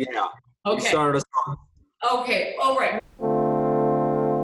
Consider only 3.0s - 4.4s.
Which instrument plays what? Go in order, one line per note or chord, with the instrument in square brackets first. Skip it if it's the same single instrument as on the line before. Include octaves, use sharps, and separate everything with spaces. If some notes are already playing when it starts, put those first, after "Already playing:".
[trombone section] D3 A3 C4 F4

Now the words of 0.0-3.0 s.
Yeah. Okay. You started us off. Okay, all right.